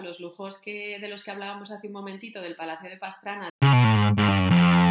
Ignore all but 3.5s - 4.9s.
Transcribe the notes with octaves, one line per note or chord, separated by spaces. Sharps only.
C#3
B2
A2
G#2
G#2
G2
F#2
F2